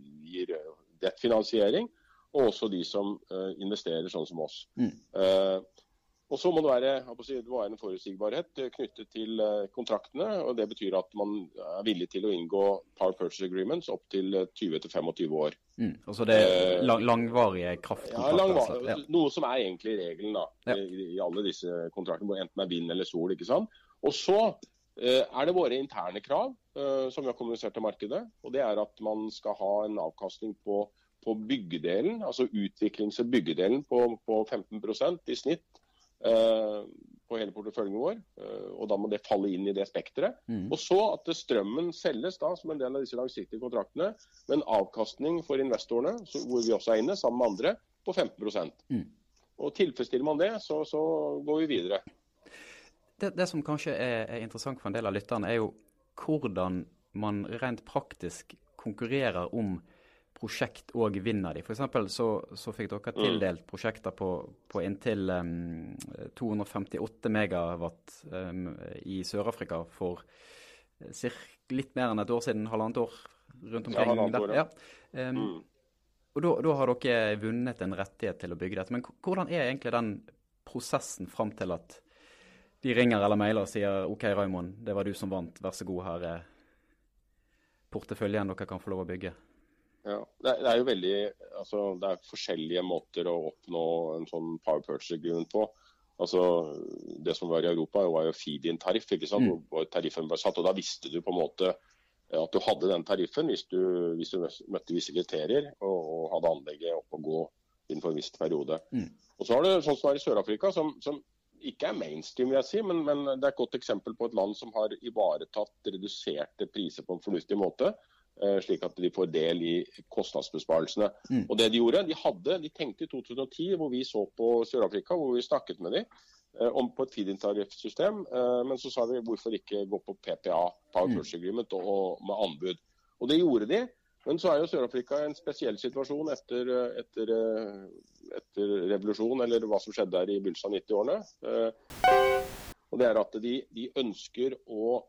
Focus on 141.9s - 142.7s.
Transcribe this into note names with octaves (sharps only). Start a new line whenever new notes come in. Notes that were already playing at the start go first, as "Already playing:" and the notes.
G4 C5 F#5